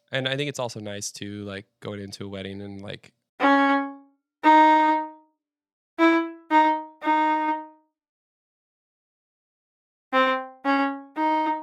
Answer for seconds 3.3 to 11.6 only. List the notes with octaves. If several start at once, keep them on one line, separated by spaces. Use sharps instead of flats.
C#4
D#4
E4
D#4
D#4
C4
C#4
D#4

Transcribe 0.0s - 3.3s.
And I think it's also nice to like going into a wedding and like